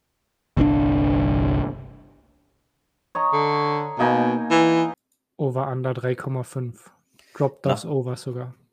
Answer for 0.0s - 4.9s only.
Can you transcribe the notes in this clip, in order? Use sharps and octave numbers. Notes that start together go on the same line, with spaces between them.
G1 C2 C#3 D4
C#5 D#5 A#5
D3
B2 A#3 D#4 G#5
E3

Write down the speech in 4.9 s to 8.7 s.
Over Under 3,5. Droppt das Over sogar.